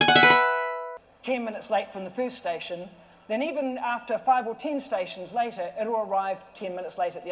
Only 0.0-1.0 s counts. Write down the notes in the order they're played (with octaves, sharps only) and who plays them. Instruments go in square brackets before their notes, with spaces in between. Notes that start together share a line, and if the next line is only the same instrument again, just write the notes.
[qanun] G#5
F#5
E5
B4
B5